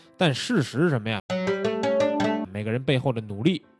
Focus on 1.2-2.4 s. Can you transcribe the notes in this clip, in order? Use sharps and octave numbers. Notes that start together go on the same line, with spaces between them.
F#3
G3
A3
C#4
D4
G3
A3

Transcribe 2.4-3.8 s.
每个人背后的努力